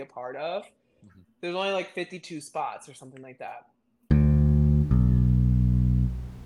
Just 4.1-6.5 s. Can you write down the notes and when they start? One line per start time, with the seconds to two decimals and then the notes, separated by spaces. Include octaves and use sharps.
4.11 D2
4.91 B1